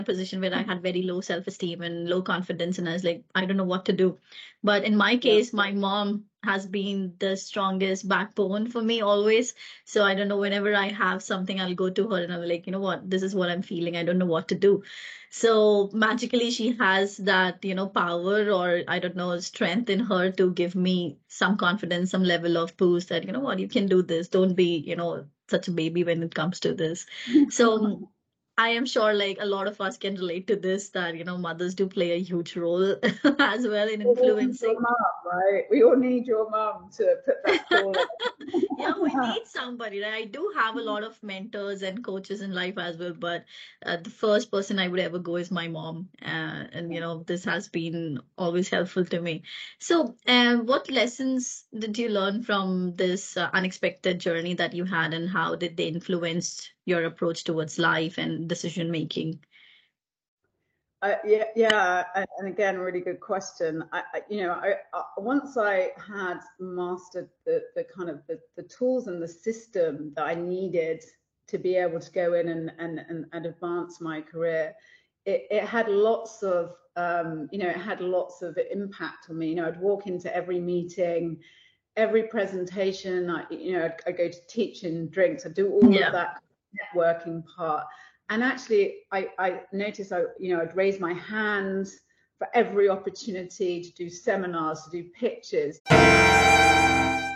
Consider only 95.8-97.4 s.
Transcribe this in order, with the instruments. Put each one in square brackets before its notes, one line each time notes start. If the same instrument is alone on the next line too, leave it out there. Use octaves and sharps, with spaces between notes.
[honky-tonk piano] F1 C2 F4 [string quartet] G5